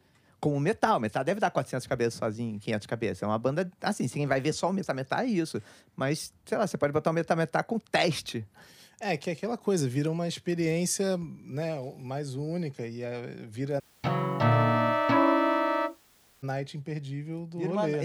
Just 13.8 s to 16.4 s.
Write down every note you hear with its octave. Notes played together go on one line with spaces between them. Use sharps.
C#3 E3 F#3
A#2 D3 D#4 D5 E5
C#4 E4